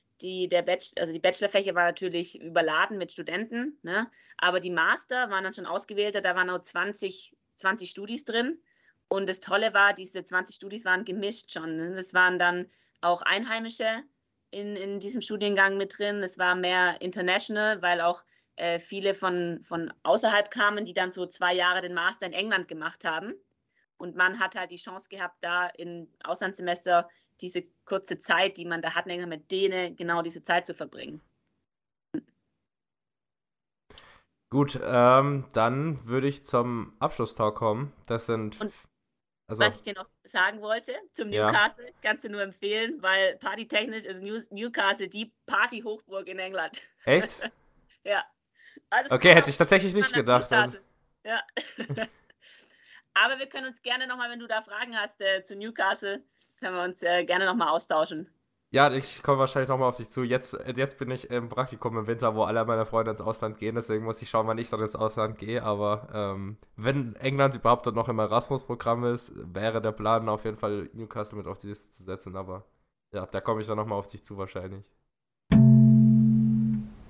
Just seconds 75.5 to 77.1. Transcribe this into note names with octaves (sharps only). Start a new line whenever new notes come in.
C3 A3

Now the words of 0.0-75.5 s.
die, der Bachelor, also die Bachelorfächer war natürlich überladen mit Studenten, ne? aber die Master waren dann schon ausgewählte, da waren auch 20, 20 Studis drin. Und das Tolle war, diese 20 Studis waren gemischt schon. Ne? Das waren dann auch Einheimische in, in diesem Studiengang mit drin. Es war mehr international, weil auch äh, viele von, von außerhalb kamen, die dann so zwei Jahre den Master in England gemacht haben. Und man hat halt die Chance gehabt, da im Auslandssemester diese kurze Zeit, die man da hat, mit denen genau diese Zeit zu verbringen. Gut, ähm, dann würde ich zum Abschlusstalk kommen. Das sind. Und also, was ich dir noch sagen wollte zum Newcastle, ja. kannst du nur empfehlen, weil partytechnisch ist Newcastle die Party-Hochburg in England. Echt? ja. Also okay, hätte ich tatsächlich nicht gedacht. Also. Ja. Aber wir können uns gerne nochmal, wenn du da Fragen hast äh, zu Newcastle, können wir uns äh, gerne nochmal austauschen. Ja, ich komme wahrscheinlich nochmal auf dich zu. Jetzt, jetzt bin ich im Praktikum im Winter, wo alle meine Freunde ins Ausland gehen. Deswegen muss ich schauen, wann ich dann ins Ausland gehe. Aber ähm, wenn England überhaupt noch im Erasmus-Programm ist, wäre der Plan auf jeden Fall Newcastle mit auf die Liste zu setzen. Aber ja, da komme ich dann nochmal auf dich zu wahrscheinlich.